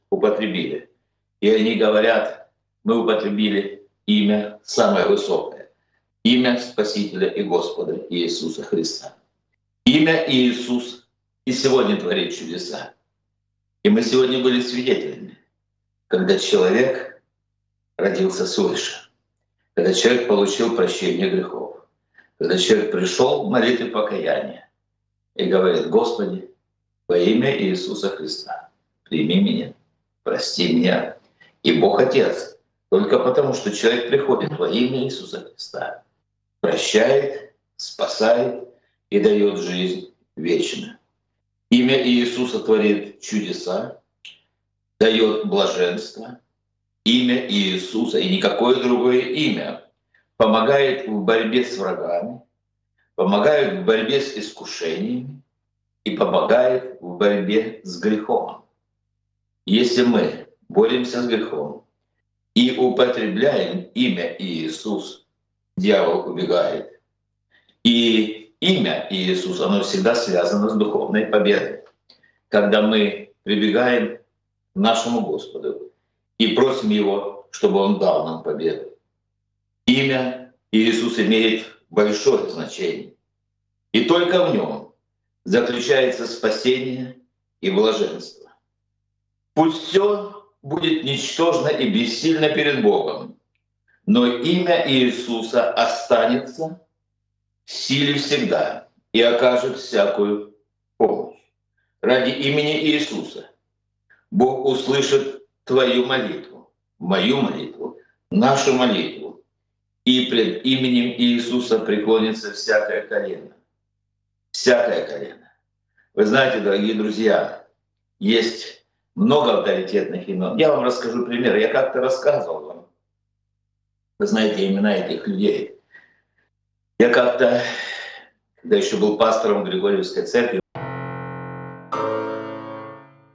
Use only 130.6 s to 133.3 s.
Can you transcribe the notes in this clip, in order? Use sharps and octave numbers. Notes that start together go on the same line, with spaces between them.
F1
A2 C#3 C5 A#5 D6 E6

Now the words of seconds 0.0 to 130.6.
употребили? И они говорят, мы употребили имя самое высокое, имя Спасителя и Господа Иисуса Христа. Имя Иисус и сегодня творит чудеса. И мы сегодня были свидетелями, когда человек родился свыше, когда человек получил прощение грехов, когда человек пришел в молитве покаяния и говорит, Господи, во имя Иисуса Христа, прими меня, прости меня. И Бог Отец, только потому, что человек приходит во имя Иисуса Христа, прощает, спасает и дает жизнь вечную. Имя Иисуса творит чудеса, дает блаженство. Имя Иисуса и никакое другое имя помогает в борьбе с врагами, помогает в борьбе с искушениями и помогает в борьбе с грехом. Если мы боремся с грехом и употребляем имя Иисус, дьявол убегает. И имя Иисус, оно всегда связано с духовной победой. Когда мы прибегаем к нашему Господу и просим Его, чтобы Он дал нам победу. Имя Иисус имеет большое значение. И только в нем заключается спасение и блаженство. Пусть все будет ничтожно и бессильно перед Богом, но имя Иисуса останется в силе всегда и окажет всякую помощь. Ради имени Иисуса Бог услышит твою молитву, мою молитву, нашу молитву, и пред именем Иисуса преклонится всякое колено всякое колено. Вы знаете, дорогие друзья, есть много авторитетных имен. Я вам расскажу пример. Я как-то рассказывал вам. Вы знаете имена этих людей. Я как-то, когда еще был пастором Григорьевской церкви,